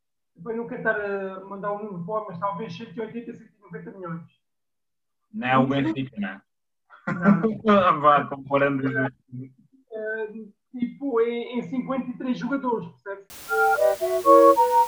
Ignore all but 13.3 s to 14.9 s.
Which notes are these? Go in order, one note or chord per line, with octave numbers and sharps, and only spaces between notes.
A4 G5 F6
G4 B4 D5 D#5
F#4 E5
E4 A#4 C#5 C#6
B4 A#5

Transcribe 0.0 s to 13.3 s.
depois não a mandar um número fora, mas talvez 180, 190 milhões. Não é o Benfica, não. Não. Vá, comparando. Uh, tipo, em, em 53 jogadores, percebes?